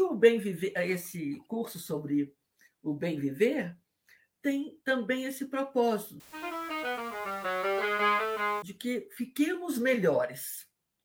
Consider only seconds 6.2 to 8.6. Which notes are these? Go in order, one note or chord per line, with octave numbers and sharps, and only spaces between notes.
D#4
F4
E4
D#4
B3
A#3
G#3
G3
F#3
G3
A3
G#3
G#3
A3
G#3